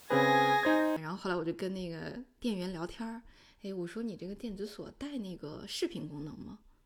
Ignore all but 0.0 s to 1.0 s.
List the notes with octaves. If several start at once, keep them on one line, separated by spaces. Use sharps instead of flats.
C#3 C4 G#4 B4 G#5 A#6
D#4 C5 G#6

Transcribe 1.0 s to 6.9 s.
然后后来我就跟那个店员聊天儿，哎，我说你这个电子锁带那个视频功能吗？